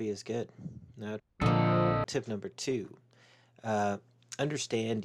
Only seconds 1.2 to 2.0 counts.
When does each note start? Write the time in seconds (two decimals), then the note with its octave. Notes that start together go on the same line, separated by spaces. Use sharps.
1.41 A#1 D3 F3 A#3 A4 D#5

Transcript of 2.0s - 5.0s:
tip number two: uh, understand